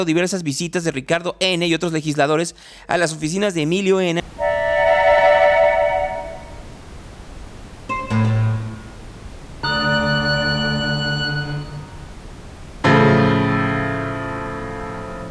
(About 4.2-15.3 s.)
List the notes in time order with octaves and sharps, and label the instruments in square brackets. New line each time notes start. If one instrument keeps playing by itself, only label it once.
[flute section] D5 E5 F#5 A#5
[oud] C5
A2
A2
[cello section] D2 D5 [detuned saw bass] D3 [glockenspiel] A#5 D#6 [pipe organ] F#6
[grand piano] A2 C#3 F3 A3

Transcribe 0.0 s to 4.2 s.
diversas visitas de Ricardo N. y otros legisladores a las oficinas de Emilio N.